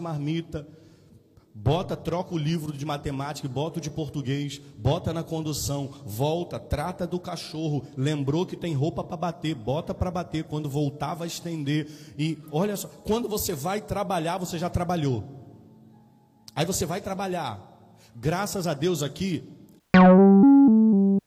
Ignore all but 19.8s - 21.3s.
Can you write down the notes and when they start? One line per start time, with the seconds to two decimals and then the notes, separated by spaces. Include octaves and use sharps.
19.94 F#3
20.18 G3
20.43 C#4
20.67 A3
20.93 G3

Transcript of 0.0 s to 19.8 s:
marmita, bota, troca o livro de matemática, bota o de português, bota na condução, volta, trata do cachorro, lembrou que tem roupa para bater, bota para bater, quando voltar vai estender. E olha só, quando você vai trabalhar, você já trabalhou. Aí você vai trabalhar. Graças a Deus aqui,